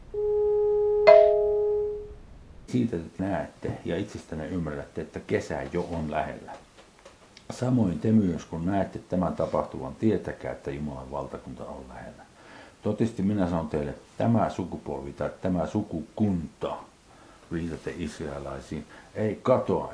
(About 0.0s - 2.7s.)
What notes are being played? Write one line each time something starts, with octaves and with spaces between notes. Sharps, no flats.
G#4
D#5 E5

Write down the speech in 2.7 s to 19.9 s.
siitä te näette ja itsestänne ymmärrätte, että kesä jo on lähellä. Samoin te myös, kun näette tämän tapahtuvan, tietäkää, että Jumalan valtakunta on lähellä. Totisesti minä sanon teille, tämä sukupolvi tai tämä sukukunta, viitatte israelaisiin, ei katoa